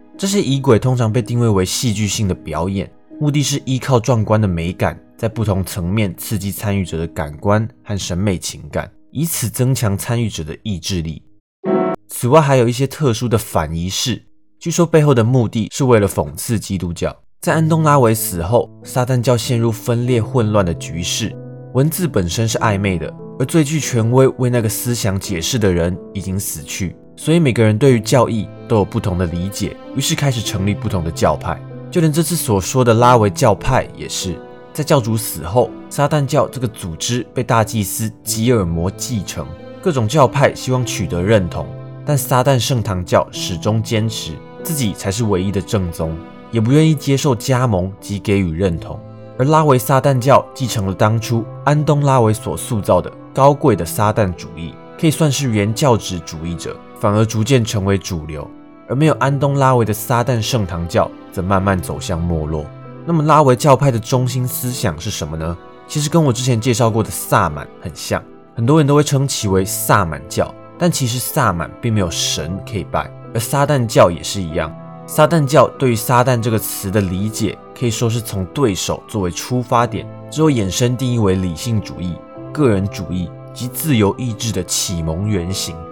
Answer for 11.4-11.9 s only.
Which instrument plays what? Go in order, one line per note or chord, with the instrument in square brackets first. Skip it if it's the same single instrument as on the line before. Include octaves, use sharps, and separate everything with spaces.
[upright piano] D#3 F#3 A3 C4 E4 [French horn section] F#4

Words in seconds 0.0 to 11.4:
这些仪轨通常被定位为戏剧性的表演，目的是依靠壮观的美感，在不同层面刺激参与者的感官和审美情感，以此增强参与者的意志力。